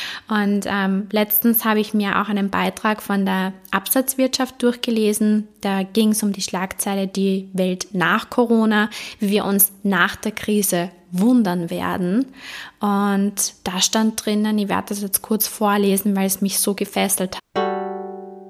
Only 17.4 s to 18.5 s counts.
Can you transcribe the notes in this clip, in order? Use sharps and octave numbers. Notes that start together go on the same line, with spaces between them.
G3 F#4 A4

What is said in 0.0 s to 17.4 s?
und ähm, letztens habe ich mir auch einen Beitrag von der Absatzwirtschaft durchgelesen. Da ging es um die Schlagzeile Die Welt nach Corona, wie wir uns nach der Krise wundern werden. Und da stand drinnen, ich werde das jetzt kurz vorlesen, weil es mich so gefesselt